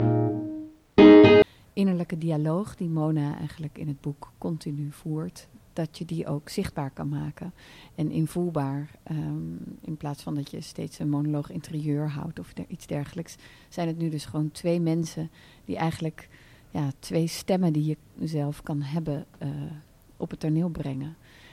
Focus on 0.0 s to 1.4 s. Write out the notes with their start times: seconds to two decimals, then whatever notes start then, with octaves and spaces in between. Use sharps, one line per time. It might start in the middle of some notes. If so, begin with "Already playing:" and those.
Already playing: A#2 G#3 D#4
0.98 D#4 G#4
1.24 D#4 G#4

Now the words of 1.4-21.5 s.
innerlijke dialoog die Mona eigenlijk in het boek continu voert, dat je die ook zichtbaar kan maken en invoelbaar. Um, in plaats van dat je steeds een monoloog interieur houdt of iets dergelijks, zijn het nu dus gewoon twee mensen die eigenlijk ja, twee stemmen die je zelf kan hebben uh, op het toneel brengen.